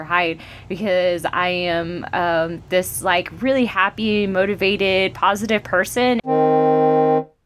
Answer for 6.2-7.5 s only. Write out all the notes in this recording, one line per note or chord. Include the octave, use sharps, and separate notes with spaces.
D#3 C4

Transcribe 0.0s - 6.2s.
Hyde because I am um, this like really happy, motivated, positive person.